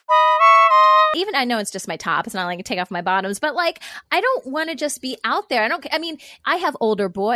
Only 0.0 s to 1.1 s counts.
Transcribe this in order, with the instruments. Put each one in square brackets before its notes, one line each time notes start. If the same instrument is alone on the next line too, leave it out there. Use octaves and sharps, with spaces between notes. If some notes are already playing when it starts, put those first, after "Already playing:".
[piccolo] D#5 [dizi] B5
[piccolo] E5 [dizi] C#6
[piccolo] D#5 [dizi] C6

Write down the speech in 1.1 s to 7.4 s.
Even I know it's just my top. It's not like I take off my bottoms, but like I don't want to just be out there. I don't. I mean, I have older boy.